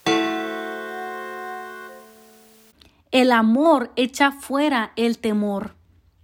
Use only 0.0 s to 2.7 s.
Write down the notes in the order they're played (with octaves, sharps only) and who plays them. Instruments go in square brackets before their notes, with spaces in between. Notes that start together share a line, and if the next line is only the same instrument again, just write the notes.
[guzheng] A3 [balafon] E4 A4 [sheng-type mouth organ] F#4 C5 [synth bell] F#5